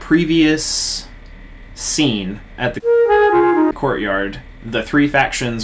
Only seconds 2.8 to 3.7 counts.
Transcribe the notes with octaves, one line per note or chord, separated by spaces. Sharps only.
A#4
G#4
F4
D#4